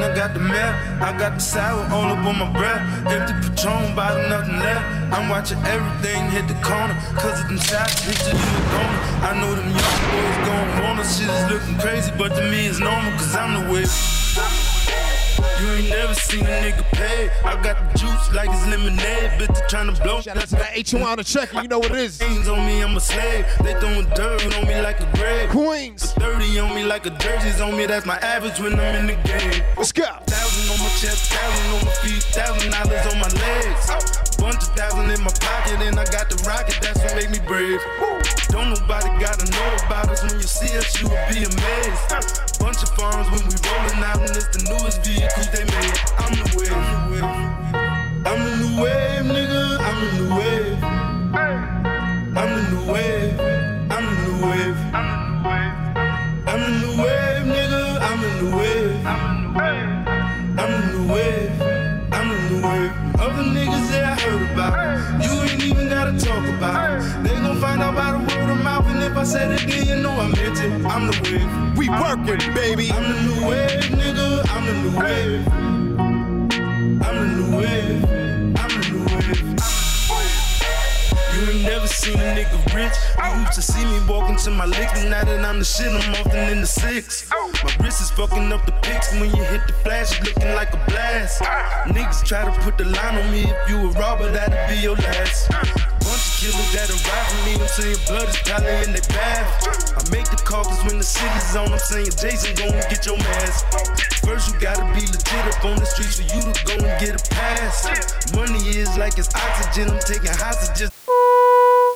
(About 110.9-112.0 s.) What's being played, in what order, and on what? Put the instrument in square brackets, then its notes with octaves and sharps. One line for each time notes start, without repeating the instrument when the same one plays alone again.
[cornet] B4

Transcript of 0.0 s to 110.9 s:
I got the map. I got the sour all up on my breath. Empty Patron, bottom, nothing left. I'm watching everything hit the corner. Cause of them shots, in the corner. I know them young boys gon' want us. Shit is looking crazy, but to me it's normal. Cause I'm the way. You ain't never seen a nigga pay. I got the juice like it's lemonade. Bitch tryna blow. Shout out to that H1 on the check, you know what it is. Chains on me, I'm a slave. They throwing dirt on me like a grave. Queens. 30 on me like a jersey's on me. That's my average when I'm in the game. Let's go. Thousand on my chest, thousand on my feet, thousand dollars on my legs. Bunch of thousand in my pocket, and I got the rocket. That's what make me brave. Don't nobody gotta know about us. When you see us, you will be amazed. Bunch of farms when we rolling out, and it's the newest vehicles they made. I'm the wave. I'm the wave, nigga. I'm the new wave. I'm the new wave. I'm the new wave. I'm the new wave, nigga. I'm the new wave. I'm the new wave. I'm the new wave. Other niggas that I heard about, you ain't even gotta talk about. it. They gon' find out by the word of mouth, and if I said it, then you know I meant it. I'm the wave. We working, baby. I'm the new wave, nigga. I'm the new wave. I'm the new wave. I'm the new wave. You ain't never seen a nigga rich. You used to see me walking to my licks, now that I'm the shit, I'm often in the six. My wrist is fucking up the pics when you hit the flash, it's looking like a blast. Niggas try to put the line on me. If you a robber, that'll be your last. Bunch of killers that'll ride for me your blood is probably in their bath. I make the call cause when the city's on, I'm saying Jason, go and get your mask. First, you gotta be legit up on the streets for you to go and get a pass. Money is like it's oxygen, I'm taking hostages